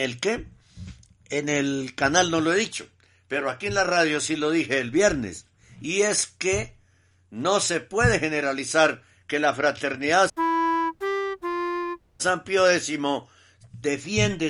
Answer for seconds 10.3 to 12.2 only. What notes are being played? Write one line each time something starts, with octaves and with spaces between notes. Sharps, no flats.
E4
G4
F4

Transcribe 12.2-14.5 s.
San Pío X defiende